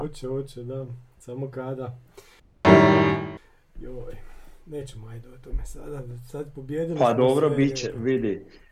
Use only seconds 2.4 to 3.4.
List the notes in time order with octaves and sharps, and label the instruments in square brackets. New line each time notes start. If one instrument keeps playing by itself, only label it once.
[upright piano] F#2 A2 D#3 G3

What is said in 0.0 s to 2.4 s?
Hoće, hoće, da. Samo kada.